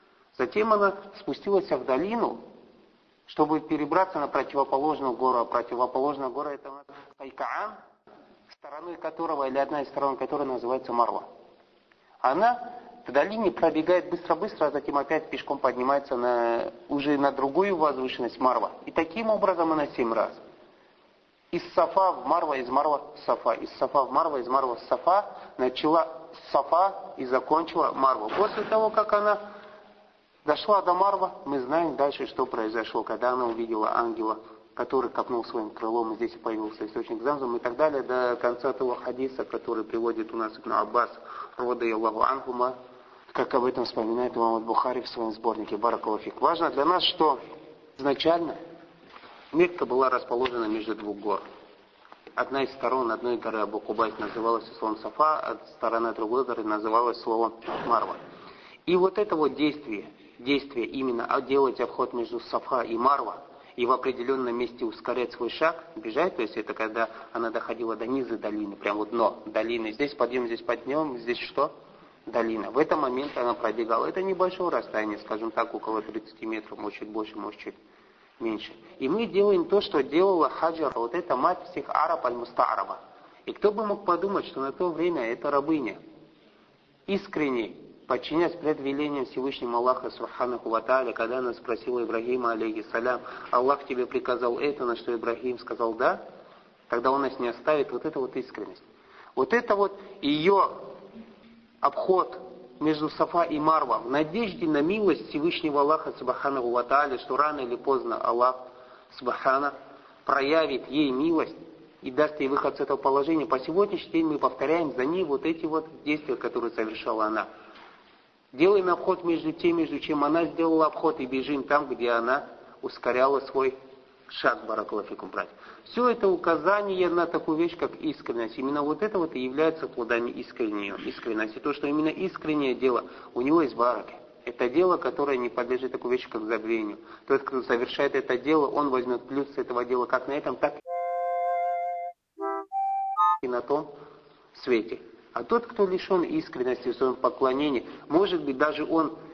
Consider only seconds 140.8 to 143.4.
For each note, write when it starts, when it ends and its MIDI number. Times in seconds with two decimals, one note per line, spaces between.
140.86 142.07 72
140.86 142.07 77
142.38 142.58 64
142.38 142.58 67
142.72 143.13 79
143.17 143.32 81
143.17 143.32 84
143.17 143.32 87